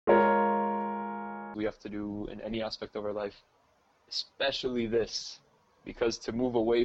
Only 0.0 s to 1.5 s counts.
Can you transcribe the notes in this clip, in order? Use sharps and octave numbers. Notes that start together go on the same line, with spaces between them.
G#3 F4 A#4 C#5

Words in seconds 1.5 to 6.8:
we have to do in any aspect of our life, especially this, because to move away